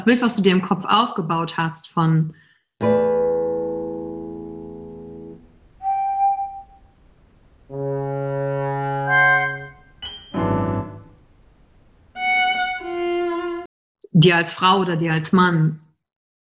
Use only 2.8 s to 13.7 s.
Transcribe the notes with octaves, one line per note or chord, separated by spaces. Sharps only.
E2 A3 B4 D5
G5
C#3
F#5 C6 G6
F#7 G7
G#1 F#2 E3 D4 C6
F#5
F4